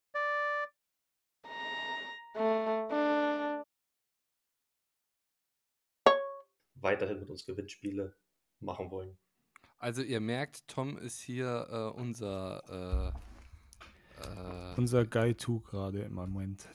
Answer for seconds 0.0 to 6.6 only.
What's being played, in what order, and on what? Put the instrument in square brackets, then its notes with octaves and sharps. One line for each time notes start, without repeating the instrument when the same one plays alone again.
[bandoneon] D5
[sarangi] A#5
A3
D4
[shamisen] C#5